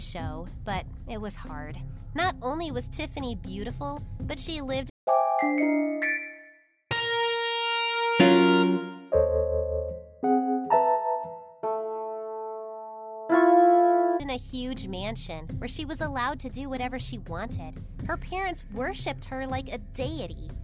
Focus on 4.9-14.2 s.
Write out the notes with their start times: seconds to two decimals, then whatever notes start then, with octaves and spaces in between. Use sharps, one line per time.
5.07 C5 E5 G5 G#5 D6
5.39 D4 B6 C7
5.58 E4 D#5 C#7
6.02 A6 B6 C#7 D7
6.91 A#4
8.20 F#3 C#4 F4
9.12 D#2 A4 C5 C#5 D#5
10.23 C4 G#4 F#5
10.70 B4 E5 A5 A#5
11.63 A3
13.29 E4 F4 C#6